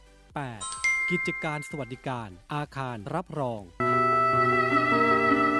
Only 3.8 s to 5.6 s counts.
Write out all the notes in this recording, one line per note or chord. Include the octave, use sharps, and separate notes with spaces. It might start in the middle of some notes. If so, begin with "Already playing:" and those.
Already playing: B2 E5
G4
G4
B2
G4
D4
A#3
G4
D4